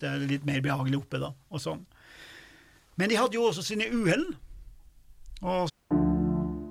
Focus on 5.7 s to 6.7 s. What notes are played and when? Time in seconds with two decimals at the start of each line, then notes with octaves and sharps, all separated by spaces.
5.91 D2 D3 F3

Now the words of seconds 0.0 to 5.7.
det er litt mer behagelig oppe da, og sånn. Men de hadde jo også sine uhell, og